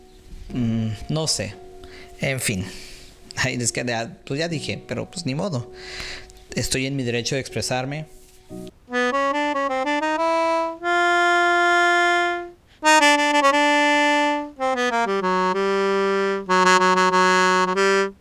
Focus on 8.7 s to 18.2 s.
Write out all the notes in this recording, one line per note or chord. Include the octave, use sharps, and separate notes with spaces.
B3
C#4
D4
C#4
C4
D4
D#4
E4
F4
D#4
D4
D4
D4
C#4
D4
C4
B3
A#3
G3
F#3
G3
F#3
F#3
F#3
F#3
F#3
F#3
G3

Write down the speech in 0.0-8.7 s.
mm, no sé. En fin. Ay, es que pues ya dije, pero pues ni modo. Estoy en mi derecho de expresarme